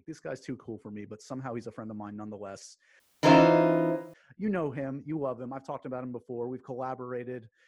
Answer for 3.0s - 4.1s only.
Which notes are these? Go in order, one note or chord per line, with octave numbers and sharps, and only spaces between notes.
E3 C#4 D#4 F4 C5 E5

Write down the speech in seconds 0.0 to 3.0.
This guy's too cool for me, but somehow he's a friend of mine nonetheless.